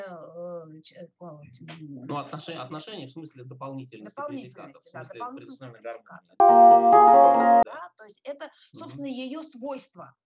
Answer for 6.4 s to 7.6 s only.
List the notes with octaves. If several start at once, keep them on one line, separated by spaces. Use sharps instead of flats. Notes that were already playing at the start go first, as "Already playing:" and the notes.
Already playing: F4 G4
A#3
A#3
A#3 G#4
A#4
C#4
C5
A#3
A#4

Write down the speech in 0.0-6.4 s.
Э, ну, отношения, отношения в смысле дополнительности, дополнительности да, дополнительности предикатов.